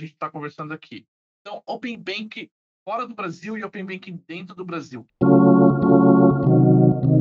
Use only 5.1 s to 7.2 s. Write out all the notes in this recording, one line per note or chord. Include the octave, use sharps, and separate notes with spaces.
C#3 F#3 A3 C#4 F4
C#3 F#3 A3 C#4 F4
C3 D#3 F#3
C3 D#3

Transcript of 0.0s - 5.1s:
gente está conversando aqui. Então, Open Bank fora do Brasil e Open Bank dentro do Brasil.